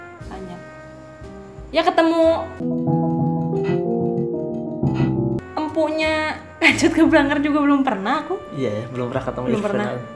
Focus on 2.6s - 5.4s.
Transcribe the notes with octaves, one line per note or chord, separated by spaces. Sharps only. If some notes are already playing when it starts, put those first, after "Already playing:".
Already playing: E3 B3 E4
E4
E3
E4
E3
E4
G4
F3
A#3
F3
F3
D#4
A#3
D#4
C2
C2
A#2